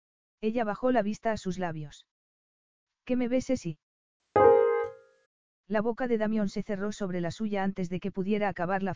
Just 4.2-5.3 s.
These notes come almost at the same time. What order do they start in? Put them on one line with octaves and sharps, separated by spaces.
G#4 C5 A#4